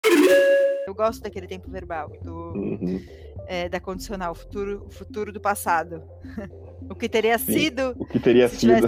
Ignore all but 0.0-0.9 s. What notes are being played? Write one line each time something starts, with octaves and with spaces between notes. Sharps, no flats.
A4
F4
D4
F#4
C#5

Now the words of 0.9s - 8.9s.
Eu gosto daquele tempo verbal, do, uhum. é, da condicional, futuro, futuro do passado. O que teria sido o que teria se sido.